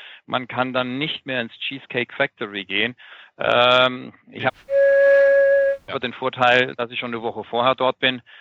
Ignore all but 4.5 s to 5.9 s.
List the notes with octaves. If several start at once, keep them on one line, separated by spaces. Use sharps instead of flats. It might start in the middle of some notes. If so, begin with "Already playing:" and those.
C#5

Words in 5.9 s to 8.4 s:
habe den Vorteil, dass ich schon eine Woche vorher dort bin,